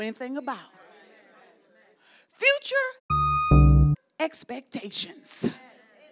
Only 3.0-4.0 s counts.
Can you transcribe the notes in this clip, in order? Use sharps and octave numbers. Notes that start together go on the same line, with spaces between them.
D2 D#6
C2 D3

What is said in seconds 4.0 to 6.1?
expectations.